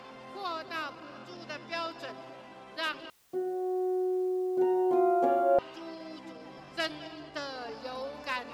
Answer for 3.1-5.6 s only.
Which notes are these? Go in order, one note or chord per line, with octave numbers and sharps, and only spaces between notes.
F#4
F#4 A#5
F4 D#6
C#4 C#5 D5 F5